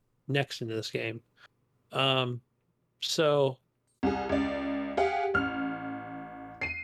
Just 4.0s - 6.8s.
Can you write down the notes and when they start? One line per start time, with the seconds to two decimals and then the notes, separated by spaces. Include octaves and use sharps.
4.03 C2 G#4
4.29 C#2 D5
4.97 G4 G#4 F5 F#5
5.34 A1 F6
6.61 C7 D#7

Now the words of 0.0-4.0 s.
next into this game. Um, so